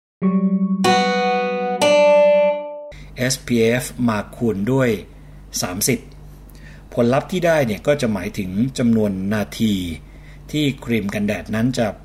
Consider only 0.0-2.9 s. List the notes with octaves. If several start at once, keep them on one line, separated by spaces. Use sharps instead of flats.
F#3 G3 C#6
B3 F#4
D4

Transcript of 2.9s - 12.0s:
SPF มาคูณด้วย 30 ผลลัพธ์ที่ได้เนี่ยก็จะหมายถึงจำนวนนาที ที่ครีมกันแดดนั้นจะ